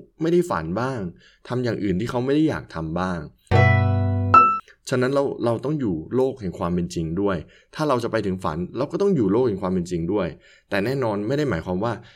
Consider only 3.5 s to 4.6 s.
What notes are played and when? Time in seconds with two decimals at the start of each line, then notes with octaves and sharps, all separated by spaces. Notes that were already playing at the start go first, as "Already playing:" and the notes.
3.51 G2 B2 B4 E5
4.34 E6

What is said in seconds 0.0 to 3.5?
ไม่ได้ฝันบ้างทำอย่างอื่นที่เขาไม่ได้อยากทำบ้าง